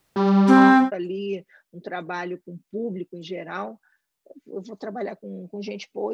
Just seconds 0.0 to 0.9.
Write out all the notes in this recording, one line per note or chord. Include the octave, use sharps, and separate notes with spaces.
G3
C4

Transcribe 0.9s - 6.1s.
ali um trabalho com o público em geral, eu vou trabalhar com, com gente boa